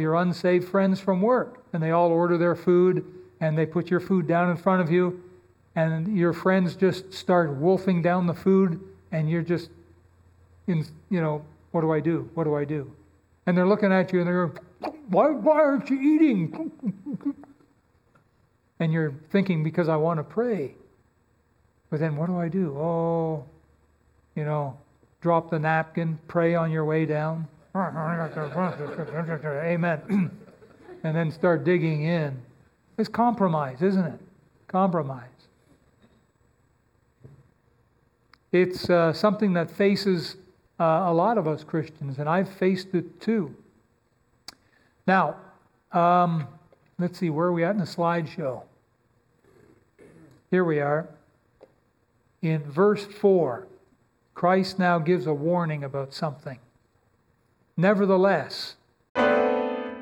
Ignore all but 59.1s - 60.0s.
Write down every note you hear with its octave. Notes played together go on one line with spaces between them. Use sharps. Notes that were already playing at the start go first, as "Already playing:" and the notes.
A3 B3 C4 D4 B4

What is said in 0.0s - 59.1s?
your unsaved friends from work, and they all order their food, and they put your food down in front of you, and your friends just start wolfing down the food, and you're just in, you know, what do I do? What do I do? And they're looking at you and they're going, why, why aren't you eating? and you're thinking, because I want to pray. But then what do I do? Oh, you know, drop the napkin, pray on your way down. Amen. and then start digging in. It's compromise, isn't it? Compromise. It's uh, something that faces uh, a lot of us Christians, and I've faced it too. Now, um, let's see, where are we at in the slideshow? Here we are. In verse 4, Christ now gives a warning about something. Nevertheless,